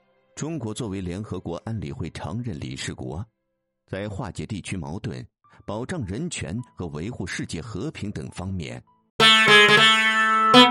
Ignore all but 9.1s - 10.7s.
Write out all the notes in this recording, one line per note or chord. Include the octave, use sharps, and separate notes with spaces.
A3
G#3
G#3
A3
B3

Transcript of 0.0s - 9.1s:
中国作为联合国安理会常任理事国，在化解地区矛盾、保障人权和维护世界和平等方面，